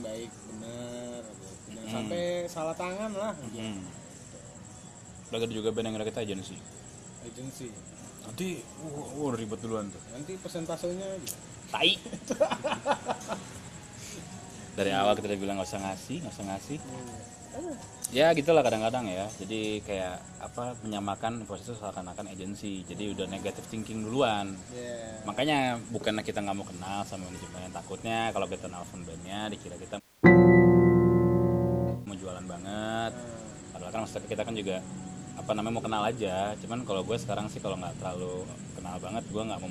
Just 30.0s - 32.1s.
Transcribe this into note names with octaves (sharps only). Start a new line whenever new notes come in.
E1 F3 F#3 B6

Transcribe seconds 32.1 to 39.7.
mau jualan banget. Padahal kan maksudnya kita kan juga apa namanya mau kenal aja. Cuman kalau gue sekarang sih kalau nggak terlalu kenal banget gue nggak mau